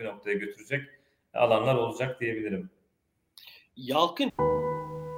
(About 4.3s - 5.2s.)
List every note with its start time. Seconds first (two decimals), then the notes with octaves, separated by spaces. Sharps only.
4.39 D#2 B4 B5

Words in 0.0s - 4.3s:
bir noktaya götürecek alanlar olacak diyebilirim. Yalkın